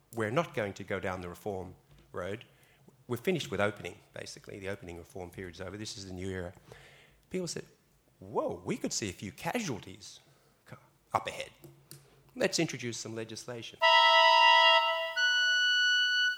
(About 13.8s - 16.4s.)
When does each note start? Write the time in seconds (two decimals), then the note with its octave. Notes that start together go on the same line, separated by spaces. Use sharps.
13.82 E5 A#5 B5
15.17 F#6